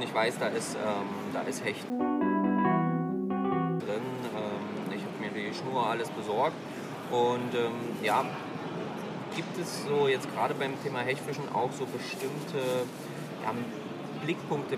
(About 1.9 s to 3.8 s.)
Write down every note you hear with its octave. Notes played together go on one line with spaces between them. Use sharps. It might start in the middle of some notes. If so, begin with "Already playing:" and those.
Already playing: B3
D4 F#4
G3 E4
B3 E4
E4
E3 F#4
C4
G3
C4 F#4
G4
E3 F#4